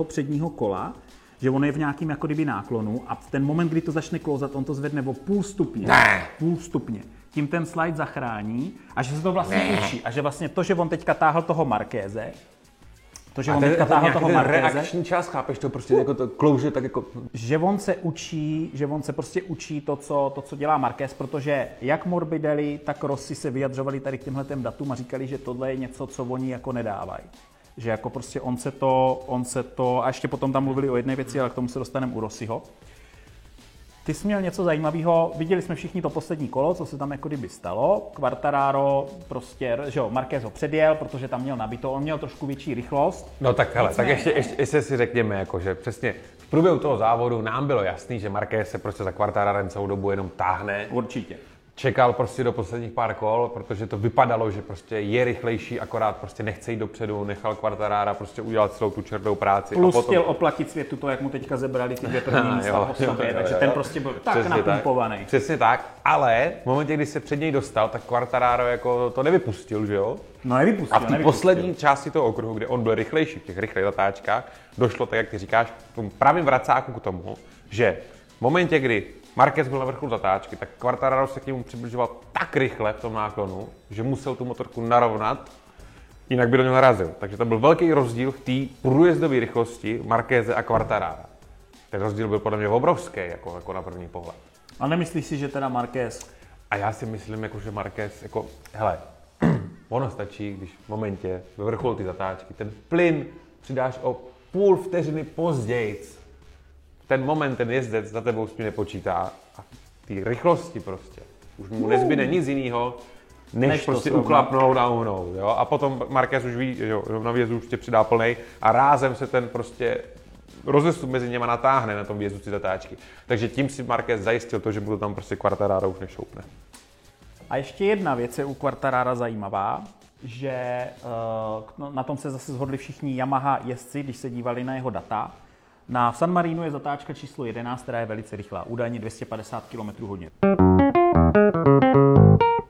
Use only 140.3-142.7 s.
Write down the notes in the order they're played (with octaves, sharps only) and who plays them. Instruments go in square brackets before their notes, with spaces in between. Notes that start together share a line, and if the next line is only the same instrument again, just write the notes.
[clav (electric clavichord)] G3
F#2
C#4
F4
E2
G#3
E3
C#3
C4
C#3
G#1
A#4